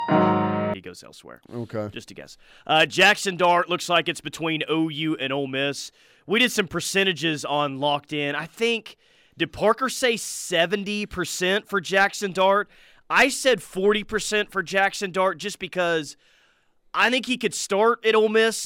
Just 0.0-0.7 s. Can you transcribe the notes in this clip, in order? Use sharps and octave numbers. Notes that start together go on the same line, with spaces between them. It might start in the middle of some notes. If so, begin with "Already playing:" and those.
Already playing: A#5
G#2 D#3 F#3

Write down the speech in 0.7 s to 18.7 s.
he goes elsewhere. Okay. Just a guess. Uh, Jackson Dart looks like it's between OU and Ole Miss. We did some percentages on locked in. I think did Parker say 70% for Jackson Dart? I said 40% for Jackson Dart just because I think he could start at Ole Miss